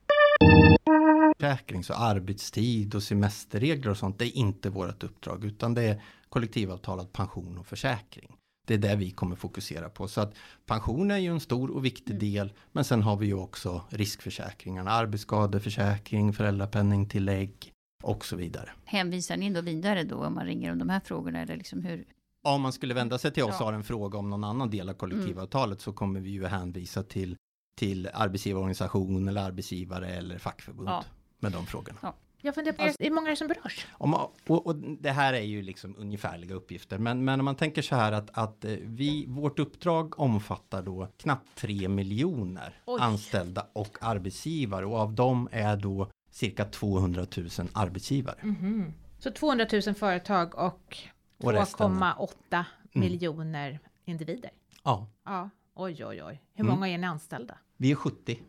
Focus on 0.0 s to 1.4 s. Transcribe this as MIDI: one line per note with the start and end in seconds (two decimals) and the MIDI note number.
0.10 0.36 74
0.41 0.76 40
0.41 0.76 43
0.41 0.76 51
0.41 0.76 81
0.87 1.32 63